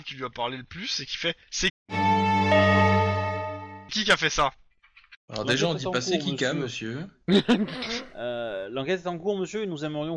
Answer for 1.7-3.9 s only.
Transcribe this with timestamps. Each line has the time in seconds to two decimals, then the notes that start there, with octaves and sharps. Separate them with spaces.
1.91 G2 A4
2.52 D#5